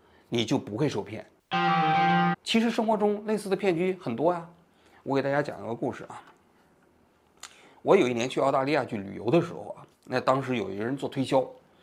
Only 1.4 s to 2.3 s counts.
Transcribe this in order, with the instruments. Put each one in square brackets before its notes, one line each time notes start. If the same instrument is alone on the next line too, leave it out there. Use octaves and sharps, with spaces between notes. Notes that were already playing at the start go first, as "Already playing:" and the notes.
[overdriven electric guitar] F3 [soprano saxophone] G5
[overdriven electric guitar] E3
D#3
F3
F3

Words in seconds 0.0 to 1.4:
你就不会受骗。